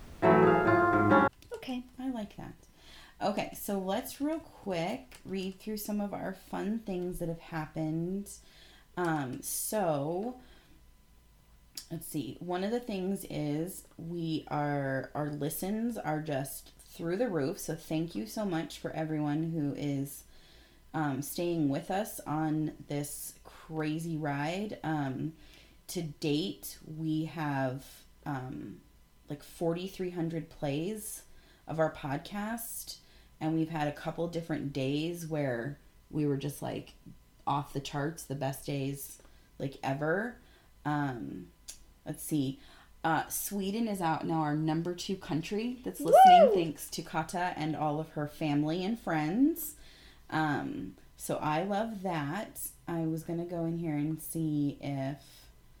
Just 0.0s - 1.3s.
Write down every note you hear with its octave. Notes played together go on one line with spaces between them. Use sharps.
E3 F#3 A3
G#4 F5
A2 F4
G#2
G3 C#4 D4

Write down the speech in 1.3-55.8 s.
Okay. I like that. Okay, so let's real quick read through some of our fun things that have happened. Um, so let's see. One of the things is we are our listens are just through the roof. So thank you so much for everyone who is um, staying with us on this crazy ride. Um, to date, we have um, like 4,300 plays of our podcast, and we've had a couple different days where we were just like off the charts, the best days like ever. Um, let's see. Uh, Sweden is out now, our number two country that's listening, Woo! thanks to Kata and all of her family and friends. Um, so I love that. I was gonna go in here and see if